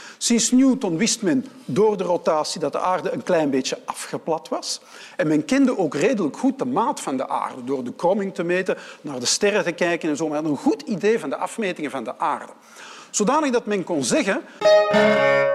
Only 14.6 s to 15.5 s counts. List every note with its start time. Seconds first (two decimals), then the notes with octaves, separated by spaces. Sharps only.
14.61 G#4 D#5
14.91 C#3 G#3
15.16 C#3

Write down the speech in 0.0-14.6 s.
Sinds Newton wist men door de rotatie dat de aarde een klein beetje afgeplat was. En men kende ook redelijk goed de maat van de aarde door de kromming te meten, naar de sterren te kijken en zo. Men had een goed idee van de afmetingen van de aarde. Zodanig dat men kon zeggen,